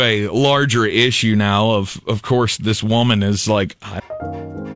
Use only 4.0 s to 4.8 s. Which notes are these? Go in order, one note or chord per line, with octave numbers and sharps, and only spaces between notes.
D#5
F#2 D#3 A#3 F5
D#3 G#3 C4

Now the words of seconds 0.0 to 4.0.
a larger issue now. Of of course, this woman is like, I